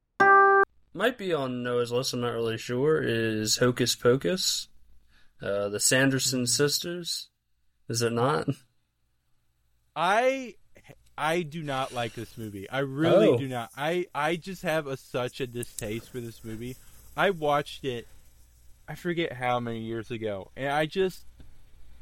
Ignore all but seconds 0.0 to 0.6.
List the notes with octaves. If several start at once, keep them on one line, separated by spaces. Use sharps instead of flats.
G4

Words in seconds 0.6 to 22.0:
might be on Noah's list. I'm not really sure. Is Hocus Pocus, uh, the Sanderson sisters? Is it not? I I do not like this movie. I really Oh. do not. I I just have a such a distaste for this movie. I watched it I forget how many years ago and I just